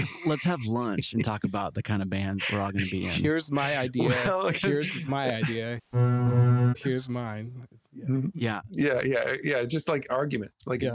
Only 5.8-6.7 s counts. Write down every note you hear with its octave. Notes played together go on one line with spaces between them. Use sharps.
B2
B2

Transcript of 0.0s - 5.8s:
Let's have lunch and talk about the kind of band we're all going to be in. Here's my idea. Well, Here's my idea.